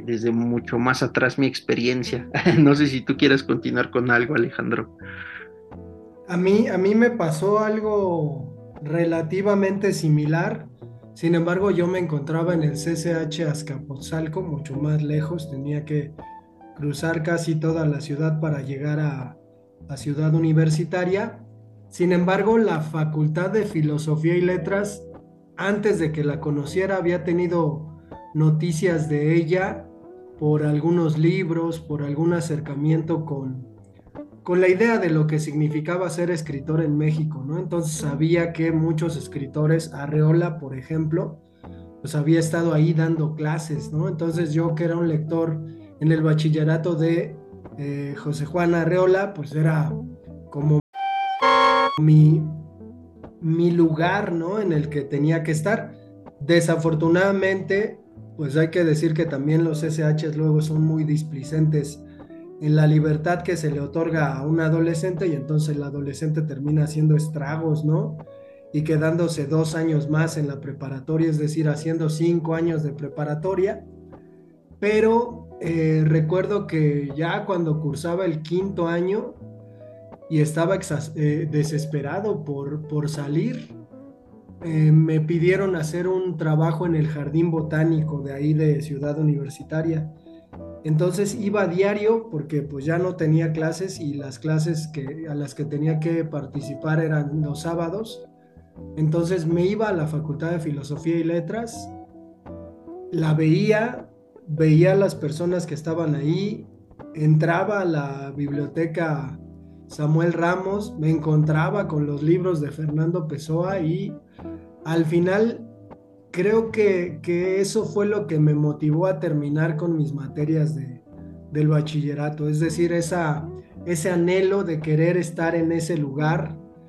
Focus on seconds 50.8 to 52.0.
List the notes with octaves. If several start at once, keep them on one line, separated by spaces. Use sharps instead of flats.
G5
C4 A#4 C#5 C6 C#6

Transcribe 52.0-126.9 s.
mi, mi lugar, ¿no? En el que tenía que estar. Desafortunadamente, pues hay que decir que también los SHs luego son muy displicentes en la libertad que se le otorga a un adolescente y entonces el adolescente termina haciendo estragos, ¿no? Y quedándose dos años más en la preparatoria, es decir, haciendo cinco años de preparatoria. Pero eh, recuerdo que ya cuando cursaba el quinto año, y estaba eh, desesperado por, por salir. Eh, me pidieron hacer un trabajo en el jardín botánico de ahí de Ciudad Universitaria. Entonces iba a diario porque pues ya no tenía clases y las clases que, a las que tenía que participar eran los sábados. Entonces me iba a la Facultad de Filosofía y Letras, la veía, veía a las personas que estaban ahí, entraba a la biblioteca Samuel Ramos, me encontraba con los libros de Fernando Pessoa y al final creo que, eso fue lo que me motivó a terminar con mis materias de, del bachillerato, es decir, esa, ese anhelo de querer estar en ese lugar,